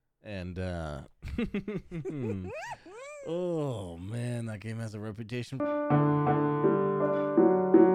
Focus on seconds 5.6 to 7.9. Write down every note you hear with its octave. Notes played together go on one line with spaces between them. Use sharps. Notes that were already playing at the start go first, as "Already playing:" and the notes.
Already playing: D4
D3
D3
G3
D4
F#3
F#3